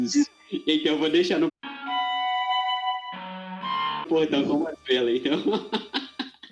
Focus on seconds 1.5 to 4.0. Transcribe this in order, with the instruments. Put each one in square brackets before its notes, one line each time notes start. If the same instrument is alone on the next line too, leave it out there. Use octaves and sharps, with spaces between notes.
[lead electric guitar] C#4
[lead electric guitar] F#5 [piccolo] B5
[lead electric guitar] F#3
[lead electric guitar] D2 B5 [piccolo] C6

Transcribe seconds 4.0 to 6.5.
portão com uma vela, então.